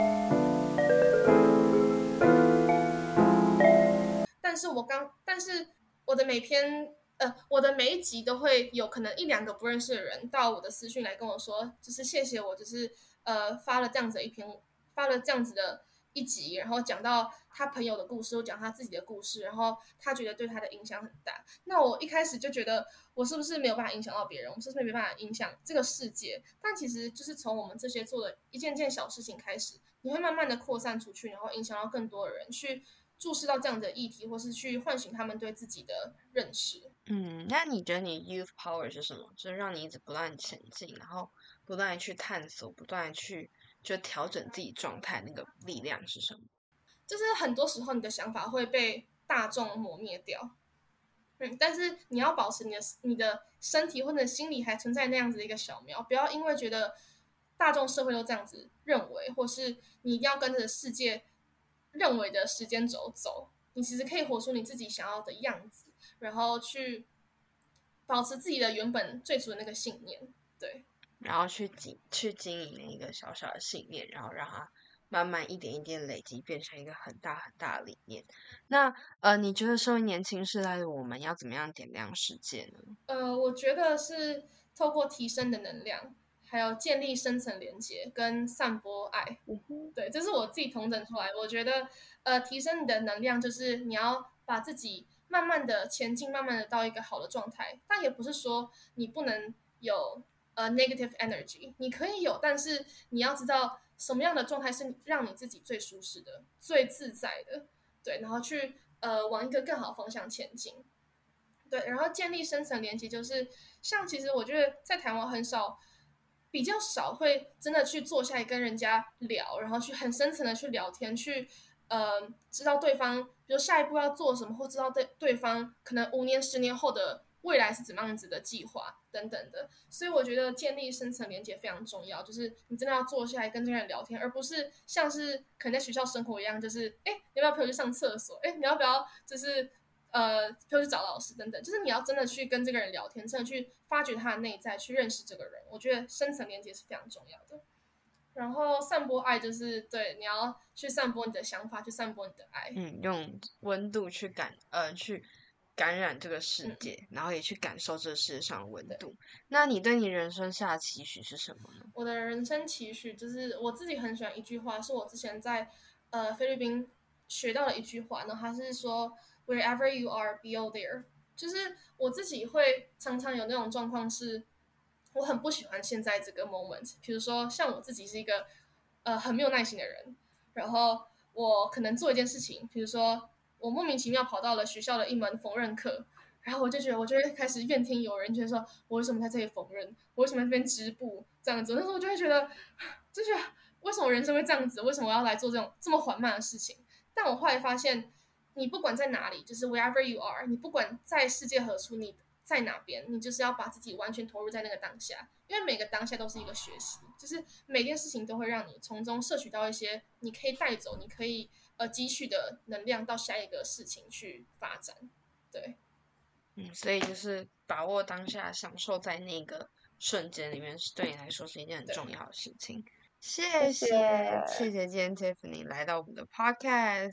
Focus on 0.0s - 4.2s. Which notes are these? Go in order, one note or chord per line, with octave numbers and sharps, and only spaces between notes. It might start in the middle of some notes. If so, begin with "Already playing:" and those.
Already playing: G#3 D4 A4 E5 F5
D3 F3 B3 D4 F4
D5
B4
B4
A4
E3 A3 C4 E4 G#4 A4
G#4
E3 B3 F4 A4
F5
F3 G#3 C4 E4
D5
E5